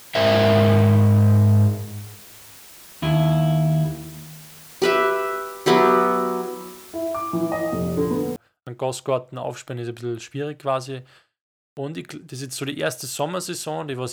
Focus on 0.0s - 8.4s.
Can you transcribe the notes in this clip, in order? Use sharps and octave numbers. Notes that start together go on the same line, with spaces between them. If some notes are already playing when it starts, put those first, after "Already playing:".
G#2 A#4 C5 E5
D#2 E4
G4 B4 E5
F#3 B3 E4 G4
E4
D6
E3
D#5
F1
D3
B3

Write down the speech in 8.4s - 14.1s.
äh, einen Gasgarten aufsperren ist ein bisschen schwierig quasi. Und ich, das ist jetzt so die erste Sommersaison, die was